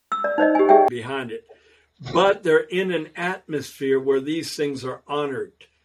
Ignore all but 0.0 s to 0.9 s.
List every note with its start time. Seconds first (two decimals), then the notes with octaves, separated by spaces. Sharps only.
0.12 E6
0.24 D5
0.38 D#4 C5 D5 D#5
0.55 G4 G#5
0.69 G4 G#4 D5 E5 G5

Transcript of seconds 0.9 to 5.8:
behind it but they're in an atmosphere where these things are honored,